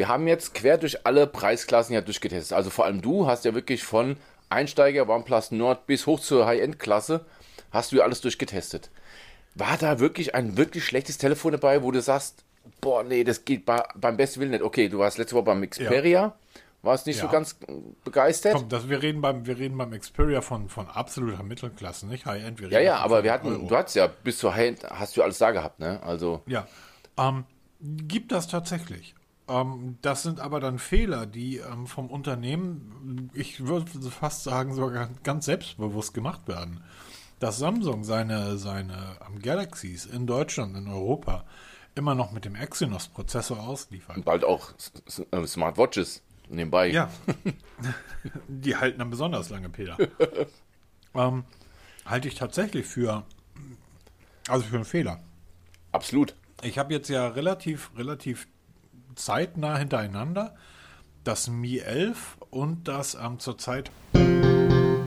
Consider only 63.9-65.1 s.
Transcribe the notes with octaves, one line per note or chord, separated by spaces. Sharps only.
C3 F3
C3
C3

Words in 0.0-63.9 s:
Wir haben jetzt quer durch alle Preisklassen ja durchgetestet. Also vor allem du hast ja wirklich von Einsteiger OnePlus Nord bis hoch zur High-End-Klasse hast du ja alles durchgetestet. War da wirklich ein wirklich schlechtes Telefon dabei, wo du sagst, boah, nee, das geht bei, beim besten Willen nicht. Okay, du warst letzte Woche beim Xperia, warst nicht so Ja. ganz begeistert. Komm, das, wir, reden beim, wir reden beim Xperia von, von absoluter Mittelklasse, nicht High-End. Ja, ja, aber wir 500 hatten, Euro. du hattest ja bis zur High-End, hast du alles da gehabt, ne? Also, Ja, ähm, gibt das tatsächlich. Ähm, das sind aber dann Fehler, die ähm, vom Unternehmen, ich würde fast sagen, sogar ganz selbstbewusst gemacht werden. Dass Samsung seine, seine ähm, Galaxies in Deutschland, in Europa, immer noch mit dem Exynos-Prozessor ausliefert. bald auch äh, Smartwatches nebenbei. Ja, die halten dann besonders lange, Peter. ähm, halte ich tatsächlich für, also für einen Fehler. Absolut. Ich habe jetzt ja relativ, relativ zeitnah hintereinander das Mi 11 und das, ähm, zurzeit